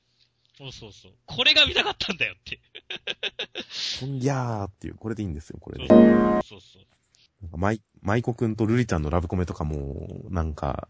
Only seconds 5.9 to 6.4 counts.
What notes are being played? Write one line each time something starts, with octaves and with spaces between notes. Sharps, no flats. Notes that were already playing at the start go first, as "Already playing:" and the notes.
Already playing: G#2 F3 A#3 C#4 D#5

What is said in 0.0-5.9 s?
そうそうそう。これが見たかったんだよって。ほんぎゃーっていう、これでいいんですよ、これで。